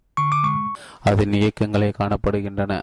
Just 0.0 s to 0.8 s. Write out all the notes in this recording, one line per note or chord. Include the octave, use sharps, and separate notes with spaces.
D3 C#6
D6
G#3 C#6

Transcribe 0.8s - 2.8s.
அதன் இயக்கங்களே காணப்படுகின்றன.